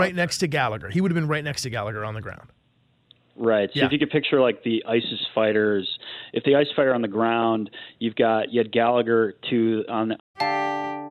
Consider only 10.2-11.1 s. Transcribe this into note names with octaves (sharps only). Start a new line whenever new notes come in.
D3 G4 F5 A5